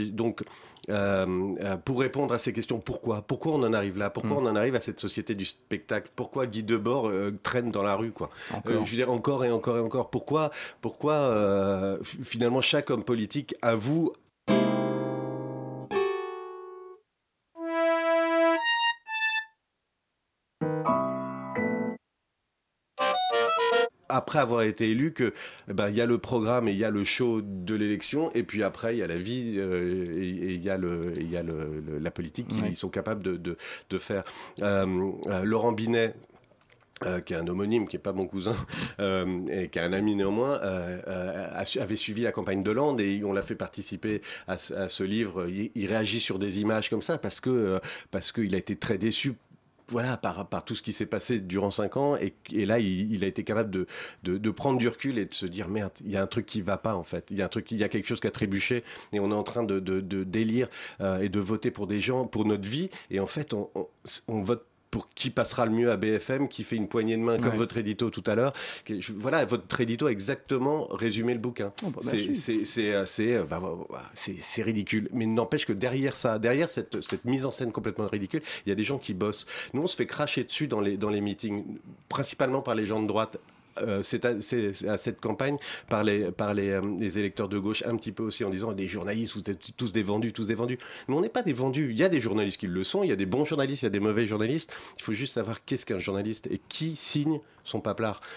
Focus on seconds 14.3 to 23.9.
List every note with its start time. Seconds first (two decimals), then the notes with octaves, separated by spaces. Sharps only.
14.48 C3 G#3 A#3 D#4 E4 G4
15.91 F#4 G4 A4 G#5
17.58 E4
18.55 A#5
19.08 A5
20.61 D#3 B4
20.85 C2 E5 B5 C#6 D#6
21.55 A#1 B2 A3 B4 B6
23.00 C5 D5 G5
23.13 F#5
23.32 A#4 D5 F5
23.47 E5
23.59 A#4 B5
23.71 A#4 B4 F5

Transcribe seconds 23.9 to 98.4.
après avoir été élu que eh ben il y a le programme et il y a le show de l'élection et puis après il y a la vie euh, et il y a le il y a le, le- la politique qu'ils Ouais. sont capables de de, de faire. Euh, euh, Laurent Binet euh, qui est un homonyme, qui est pas mon cousin, euh, et qui est un ami néanmoins, euh, a su- avait suivi la campagne de Hollande et on l'a fait participer à ce, à ce livre. Il, il réagit sur des images comme ça parce que parce qu'il a été très déçu. Voilà, par, par tout ce qui s'est passé durant cinq ans, et, et là, il, il a été capable de, de, de prendre du recul et de se dire merde, il y a un truc qui va pas en fait, il y a un truc, il y a quelque chose qui a trébuché, et on est en train de, de, de délire euh, et de voter pour des gens, pour notre vie, et en fait, on, on, on vote pour qui passera le mieux à BFM, qui fait une poignée de main comme Ouais. votre édito tout à l'heure. Voilà, votre édito a exactement résumé le bouquin. Oh, bah, c'est bah, bah, ridicule. Mais n'empêche que derrière ça, derrière cette cette mise en scène complètement ridicule, il y a des gens qui bossent. Nous, on se fait cracher dessus dans les dans les meetings, principalement par les gens de droite. Euh, c'est à, à cette campagne par les par les, euh, les électeurs de gauche un petit peu aussi en disant des journalistes vous êtes tous des vendus tous des vendus. Mais on n'est pas des vendus. Il y a des journalistes qui le sont il y a des bons journalistes il y a des mauvais journalistes. Il faut juste savoir qu'est-ce qu'un journaliste et qui signe son paplard.